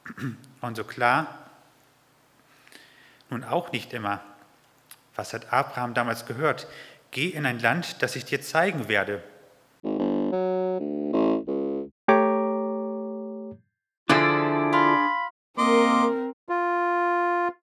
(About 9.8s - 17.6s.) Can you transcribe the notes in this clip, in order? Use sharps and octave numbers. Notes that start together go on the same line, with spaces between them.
G#1
G1
F#3
D2
A1
C#2
A3 G4 C#5 A#5 D6
D3 F3 D4 E4 F4 G#4 D5
F4 B5
A#3 C4 A#4 D#5 C6 D6
F4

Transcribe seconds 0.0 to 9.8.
Und so klar, nun auch nicht immer. Was hat Abraham damals gehört? Geh in ein Land, das ich dir zeigen werde.